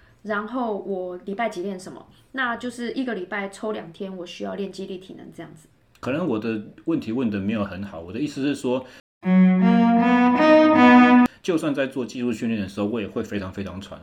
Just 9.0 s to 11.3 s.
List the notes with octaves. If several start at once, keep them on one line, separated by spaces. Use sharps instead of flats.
F#3
A#3
B3
D#4
B3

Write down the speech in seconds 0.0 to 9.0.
然后我礼拜几练什么，那就是一个礼拜抽两天，我需要练肌力、体能这样子。可能我的问题问的没有很好，我的意思是说，